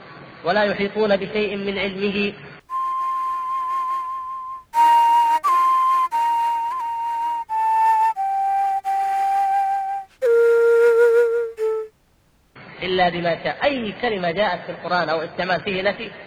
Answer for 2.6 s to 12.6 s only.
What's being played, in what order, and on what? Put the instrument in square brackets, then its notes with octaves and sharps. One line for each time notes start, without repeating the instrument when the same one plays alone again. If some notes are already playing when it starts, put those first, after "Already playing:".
[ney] C6
A#5
D6
C6
A#5
C6
A#5
A5
G5
G5
C5
A#4
A4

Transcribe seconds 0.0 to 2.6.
ولا يحيطون بشيء من علمه